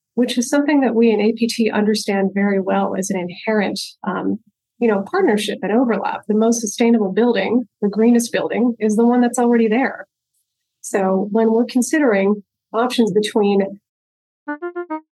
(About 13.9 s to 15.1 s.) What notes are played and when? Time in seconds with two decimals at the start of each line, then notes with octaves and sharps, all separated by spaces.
14.48 D4
14.62 F4
14.76 F4
14.90 D#4